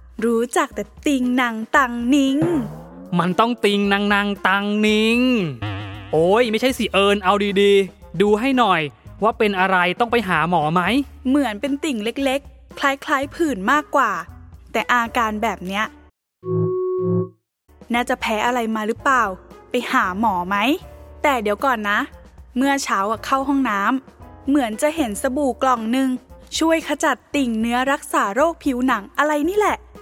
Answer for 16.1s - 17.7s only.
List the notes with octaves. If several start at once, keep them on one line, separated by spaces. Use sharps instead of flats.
A2 E3 F#4
A2 F3